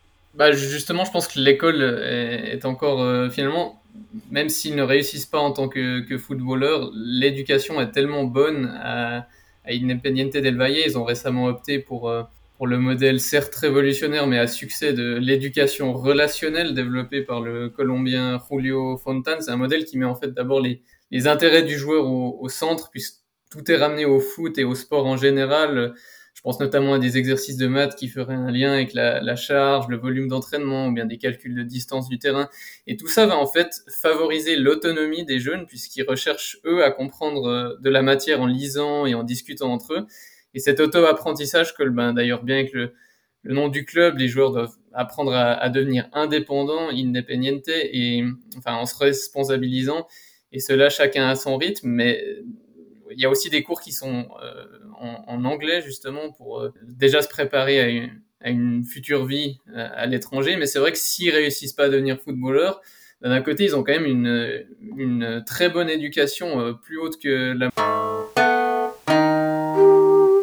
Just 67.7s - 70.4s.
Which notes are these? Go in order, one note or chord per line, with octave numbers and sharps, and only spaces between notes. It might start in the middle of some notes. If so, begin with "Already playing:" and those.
G#2 A3
A3 B3
D#3 D#4
G4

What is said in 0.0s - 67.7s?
Bah justement, je pense que l'école est, encore finalement même s'ils ne réussissent pas en tant que, footballeurs, l'éducation est tellement bonne à, Independiente del Valle. Ils ont récemment opté pour, euh, pour le modèle certes révolutionnaire, mais à succès de l'éducation relationnelle développée par le Colombien Julio Fontan. C'est un modèle qui met en fait d'abord les, intérêts du joueur au, centre, puisque tout est ramené au foot et au sport en général pense notamment à des exercices de maths qui feraient un lien avec la, la charge, le volume d'entraînement ou bien des calculs de distance du terrain. Et tout ça va en fait favoriser l'autonomie des jeunes puisqu'ils recherchent eux à comprendre euh, de la matière en lisant et en discutant entre eux. Et cet auto-apprentissage que ben, d'ailleurs bien avec le, le nom du club, les joueurs doivent apprendre à, à devenir indépendants, independiente, et enfin en se responsabilisant. Et cela chacun à son rythme, mais il y a aussi des cours qui sont euh, en, anglais justement pour euh, déjà se préparer à une, future vie euh, à, l'étranger. Mais c'est vrai que s'ils réussissent pas à devenir footballeurs, d'un côté, ils ont quand même une, très bonne éducation, euh, plus haute que la